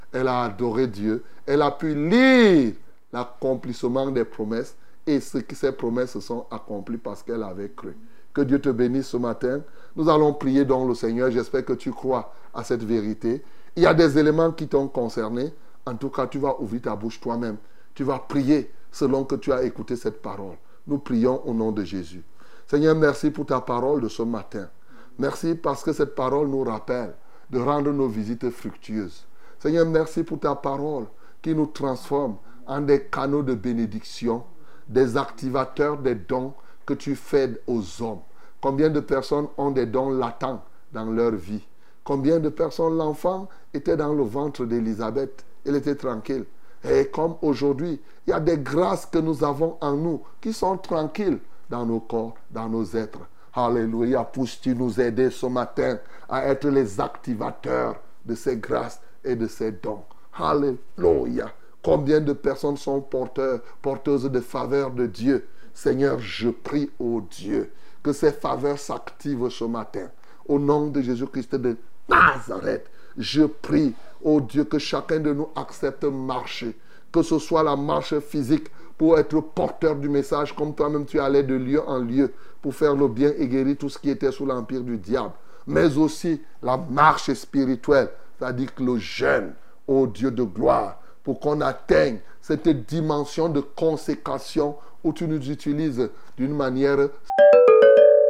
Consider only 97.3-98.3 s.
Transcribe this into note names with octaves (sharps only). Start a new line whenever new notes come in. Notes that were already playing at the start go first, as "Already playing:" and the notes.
Already playing: G5
D5
B4
A4
C#5
D5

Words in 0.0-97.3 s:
Elle a adoré Dieu. Elle a pu lire l'accomplissement des promesses. Et ces promesses se sont accomplies parce qu'elle avait cru. Que Dieu te bénisse ce matin. Nous allons prier donc le Seigneur. J'espère que tu crois à cette vérité. Il y a des éléments qui t'ont concerné. En tout cas, tu vas ouvrir ta bouche toi-même. Tu vas prier selon que tu as écouté cette parole. Nous prions au nom de Jésus. Seigneur, merci pour ta parole de ce matin. Merci parce que cette parole nous rappelle de rendre nos visites fructueuses. Seigneur, merci pour ta parole qui nous transforme en des canaux de bénédiction, des activateurs des dons que tu fais aux hommes. Combien de personnes ont des dons latents dans leur vie? Combien de personnes, l'enfant était dans le ventre d'Élisabeth, elle était tranquille. Et comme aujourd'hui, il y a des grâces que nous avons en nous qui sont tranquilles dans nos corps, dans nos êtres. Alléluia, puisses-tu nous aider ce matin à être les activateurs de ces grâces et de ces dons. Alléluia. Combien de personnes sont porteurs, porteuses de faveurs de Dieu? Seigneur, je prie, au Dieu, que ces faveurs s'activent ce matin. Au nom de Jésus-Christ de Nazareth, je prie, ô Dieu, que chacun de nous accepte marcher, que ce soit la marche physique pour être porteur du message, comme toi-même tu allais de lieu en lieu pour faire le bien et guérir tout ce qui était sous l'empire du diable, mais aussi la marche spirituelle, c'est-à-dire le jeûne, ô Dieu de gloire, pour qu'on atteigne cette dimension de consécration où tu nous utilises d'une manière